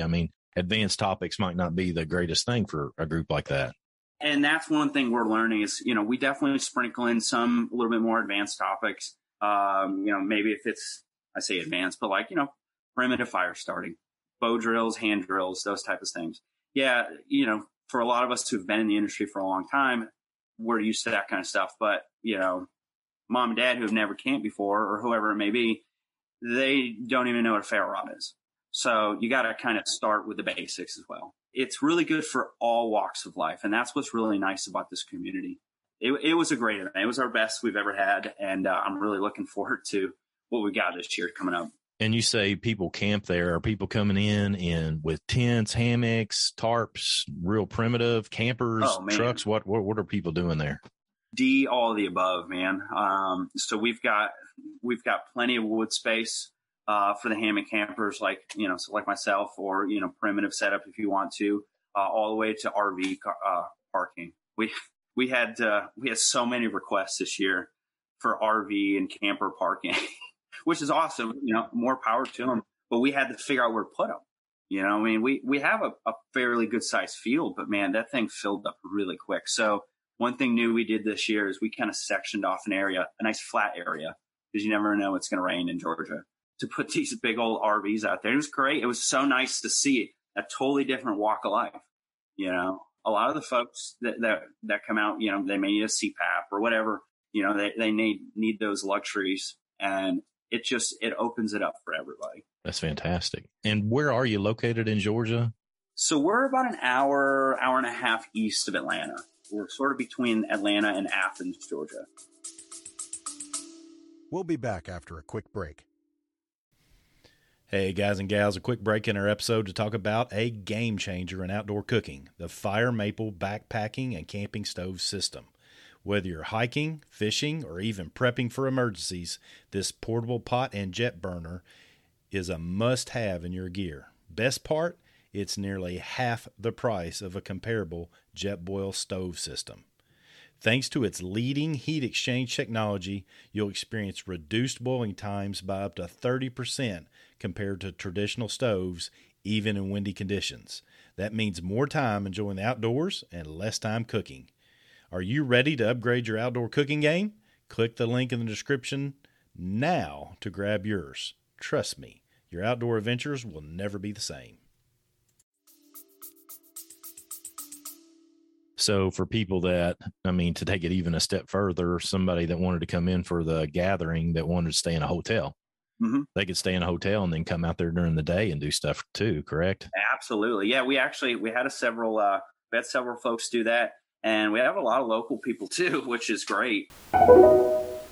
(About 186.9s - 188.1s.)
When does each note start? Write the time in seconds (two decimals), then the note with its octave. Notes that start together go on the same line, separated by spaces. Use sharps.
187.14 F#5
187.21 F5
187.28 B4
187.36 F#4
187.43 D#5